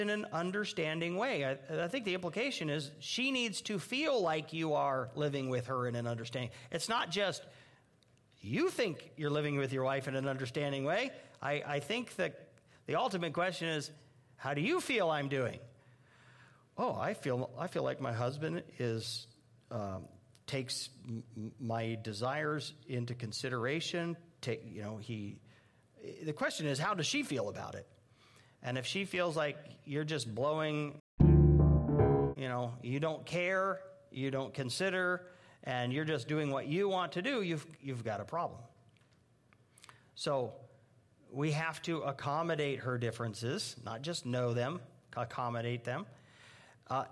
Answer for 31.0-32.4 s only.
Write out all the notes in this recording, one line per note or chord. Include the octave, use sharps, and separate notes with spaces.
D2 A2 D3 F3
A#1 A#2
D3
C#2 C#3